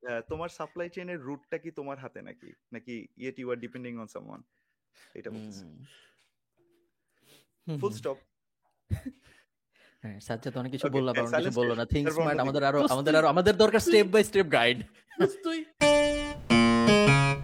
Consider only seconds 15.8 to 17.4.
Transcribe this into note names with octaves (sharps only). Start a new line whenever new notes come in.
D4
A#2
G#3
C#3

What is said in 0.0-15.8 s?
তোমার সাপ্লাই চেইনের রুটটা কি তোমার হাতে নাকি? নাকি yet you are depending on someone এটা বলতেছি। ফুল স্টপ হ্যাঁ সাজ্জাদ অনেক কিছু বললাম অনেক কিছু বলল না। স্মার্ট আমাদের আরও আমাদের আরও আমাদের দরকার স্টেপ বাই স্টেপ গাইড তুই